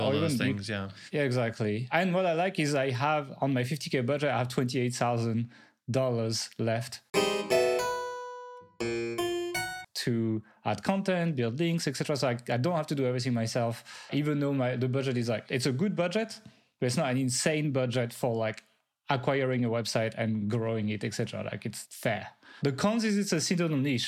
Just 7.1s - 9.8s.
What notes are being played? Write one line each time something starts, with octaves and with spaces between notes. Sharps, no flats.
G3 G#3 C4 D#4
B2 A4 E5
B4
A#2
F4
F#5 A#5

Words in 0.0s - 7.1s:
Those things, yeah. Yeah, exactly. And what I like is I have on my 50k budget, I have $28,000 left